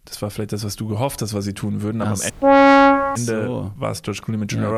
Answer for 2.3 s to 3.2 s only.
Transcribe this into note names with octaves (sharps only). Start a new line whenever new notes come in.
C#4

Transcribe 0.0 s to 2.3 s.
Das war vielleicht das, was du gehofft hast, was sie tun würden, aber Ach am